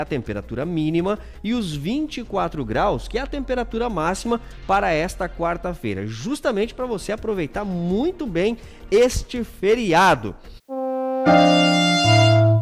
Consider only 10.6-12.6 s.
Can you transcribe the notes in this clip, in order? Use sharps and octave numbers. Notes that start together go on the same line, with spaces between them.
C4
F3 D4 D#5 F5 G5
A2 E4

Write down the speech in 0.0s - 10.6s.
a temperatura mínima, e os 24 graus, que é a temperatura máxima para esta quarta-feira, justamente para você aproveitar muito bem este feriado.